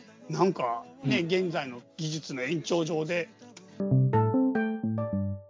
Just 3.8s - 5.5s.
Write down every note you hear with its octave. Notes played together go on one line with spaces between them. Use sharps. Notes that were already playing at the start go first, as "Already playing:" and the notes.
Already playing: G3
C3
A2 A4
C4
A3 G5
A2
D5
G2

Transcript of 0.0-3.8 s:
なんかね、うん。現在の技術の延長上で